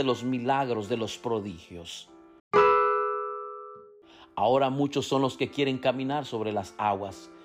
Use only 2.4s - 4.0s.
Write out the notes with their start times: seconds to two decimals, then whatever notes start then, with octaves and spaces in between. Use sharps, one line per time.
2.53 G#4 B4 D6 E6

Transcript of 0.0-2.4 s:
de los milagros, de los prodigios.